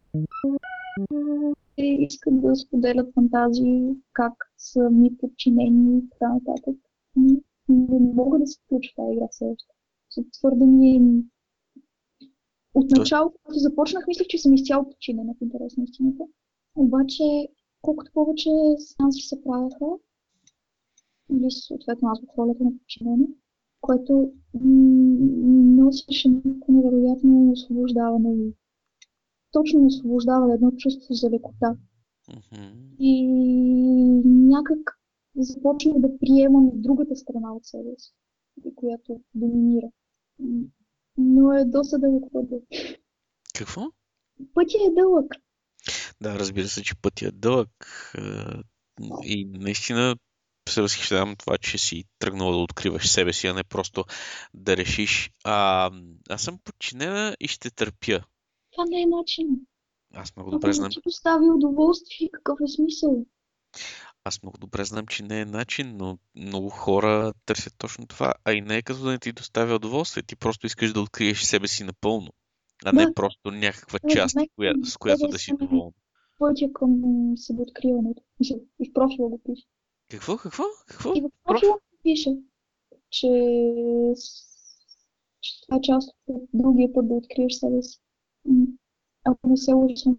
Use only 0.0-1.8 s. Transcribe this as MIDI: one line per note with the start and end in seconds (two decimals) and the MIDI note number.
0.14 0.25 51
0.31 0.43 88
0.44 0.57 61
0.63 0.96 78
0.97 1.05 55
1.11 1.53 62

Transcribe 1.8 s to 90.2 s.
искат да споделят фантазии, как са ми подчинени и така нататък. М, Не мога да се включа тази игра все още. Твърде ми е Отначало, когато започнах, мислех, че съм изцяло подчинена в интерес на истината. Обаче колкото повече сеанси се правяха, или съответно аз в ролята на подчинение, което носеше някакво невероятно освобождаване и точно освобождава едно чувство за лекота. Mm-hmm. И някак започнах да приемам и другата страна от себе си, която доминира. Но е доста дълъг път. Какво? Пътя е дълъг. Да, разбира се, че пътя е дълъг. И наистина се възхищавам това, че си тръгнала да откриваш себе си, а не просто да решиш, а, аз съм подчинена и ще търпя. Това не е начин. Аз много добре знам. Ако ти достави удоволствие, какъв е смисъл? Аз много добре знам, че не е начин, но много хора търсят точно това. А и не е като да не ти доставя удоволствие. Ти просто искаш да откриеш себе си напълно. А не Да. просто някаква Да, част, мен коя, с която да си доволна. Пътя към себеоткриването. И в профила го пише. Какво? Какво? Какво? И в профила го пише, че, че това е част от другия път да откриеш себе си. Ако не се лъжа, съм